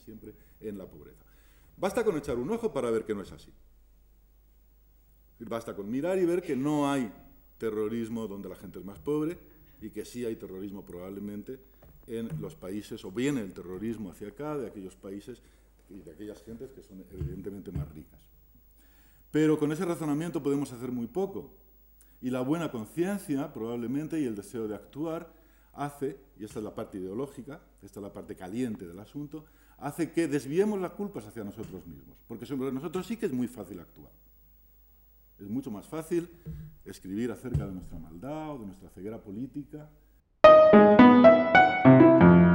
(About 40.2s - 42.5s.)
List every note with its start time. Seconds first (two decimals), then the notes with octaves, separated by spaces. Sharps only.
40.44 D#5
40.73 G#3
40.99 B3
41.24 E5
41.55 F#5
41.85 C3
42.00 E4
42.21 F2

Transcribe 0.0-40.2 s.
siempre en la pobreza. Basta con echar un ojo para ver que no es así. Basta con mirar y ver que no hay terrorismo donde la gente es más pobre y que sí hay terrorismo probablemente en los países, o viene el terrorismo hacia acá, de aquellos países y de aquellas gentes que son evidentemente más ricas. Pero con ese razonamiento podemos hacer muy poco. Y la buena conciencia, probablemente, y el deseo de actuar, hace, y esta es la parte ideológica, esta es la parte caliente del asunto, hace que desviemos las culpas hacia nosotros mismos. Porque sobre nosotros sí que es muy fácil actuar. Es mucho más fácil escribir acerca de nuestra maldad o de nuestra ceguera política